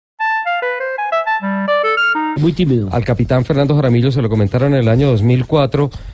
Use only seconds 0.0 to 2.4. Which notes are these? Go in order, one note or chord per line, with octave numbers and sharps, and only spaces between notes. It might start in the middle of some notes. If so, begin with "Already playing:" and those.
A5
F5
B4
C5
G#5
E5
A5
G3
D5
A4
F6
D#4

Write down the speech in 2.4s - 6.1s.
es muy tímido. al capitán Fernando Jaramillo se lo comentaron en el año 2004